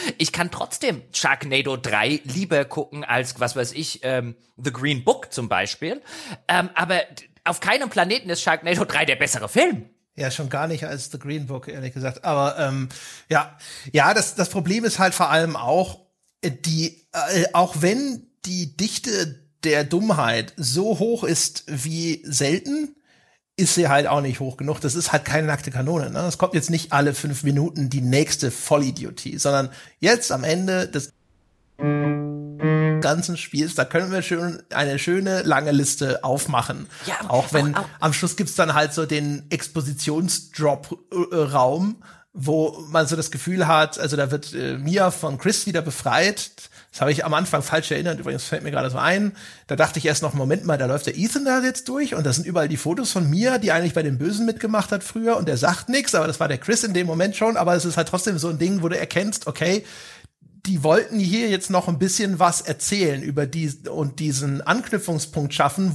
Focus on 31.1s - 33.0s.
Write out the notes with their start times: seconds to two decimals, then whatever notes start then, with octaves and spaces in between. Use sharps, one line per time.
31.81 D3
32.61 D#3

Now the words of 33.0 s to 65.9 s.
ganzen Spiels, da können wir schon eine schöne lange Liste aufmachen. Ja, auch wenn auch, auch. am Schluss gibt's dann halt so den Expositionsdrop-Raum, wo man so das Gefühl hat, also da wird äh, Mia von Chris wieder befreit das habe ich am Anfang falsch erinnert, übrigens fällt mir gerade so ein. Da dachte ich erst noch, Moment mal, da läuft der Ethan da jetzt durch und da sind überall die Fotos von mir, die eigentlich bei den Bösen mitgemacht hat früher und der sagt nichts, aber das war der Chris in dem Moment schon, aber es ist halt trotzdem so ein Ding, wo du erkennst, okay, die wollten hier jetzt noch ein bisschen was erzählen über die und diesen Anknüpfungspunkt schaffen,